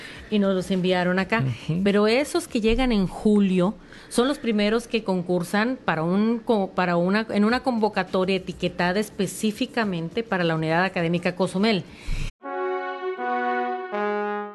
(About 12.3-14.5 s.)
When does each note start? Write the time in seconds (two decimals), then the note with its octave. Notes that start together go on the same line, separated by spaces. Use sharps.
12.44 C#4 F#4
13.18 B3 F#4
13.93 G#3